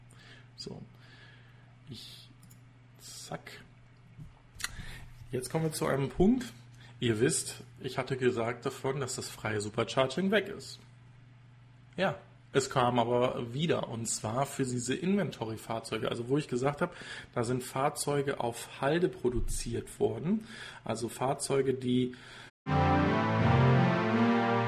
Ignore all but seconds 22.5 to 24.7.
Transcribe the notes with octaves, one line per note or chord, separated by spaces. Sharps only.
F2 D3 G3 C4
A2 E3 A3
F2 C3 G3 A#3
A2 F3 A3
A#2 G3 A#3